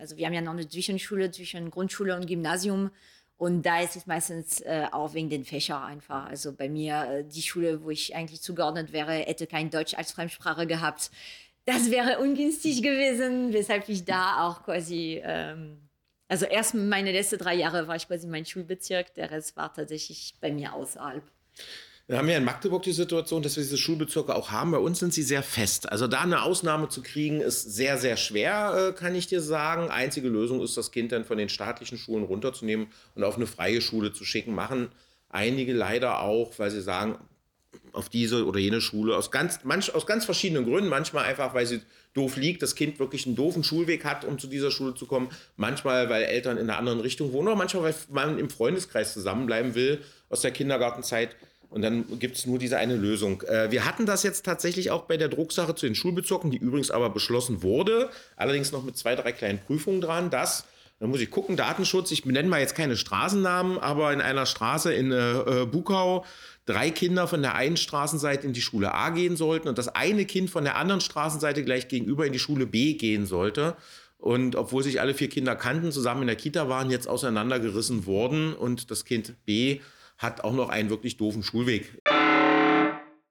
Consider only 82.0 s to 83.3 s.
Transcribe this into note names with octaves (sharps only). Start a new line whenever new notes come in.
D#3 D5